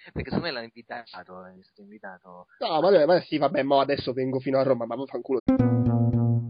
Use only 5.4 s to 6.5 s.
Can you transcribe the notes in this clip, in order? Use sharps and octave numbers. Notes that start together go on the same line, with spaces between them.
C4
A#2 B3
A#2
A#2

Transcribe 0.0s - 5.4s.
perché secondo me l'ha invitato, è stato invitato. No, vabbè, ma sì, vabbè, mo adesso vengo fino a Roma, ma fanculo,